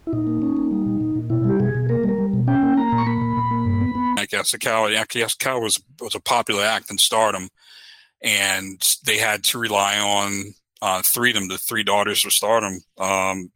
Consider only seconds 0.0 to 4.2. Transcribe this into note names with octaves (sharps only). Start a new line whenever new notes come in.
E4
A#2 D#4
A#3
C#4
A#3
G3
A#2
A#2
A#2
B2 E4
G3 G4
B2 G#4
B2
A#3 A#4
G3
A#4
G3
B2
C#4 G5
A#3
A#3 A#5
A#2
C#6
A#3 B5
A#2
A#2
A#3
G2
B3
B3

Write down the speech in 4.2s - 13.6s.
Act Yasukawa, Act Yasukawa was was a popular act in Stardom, and they had to rely on uh, them—the three daughters of Stardom, um,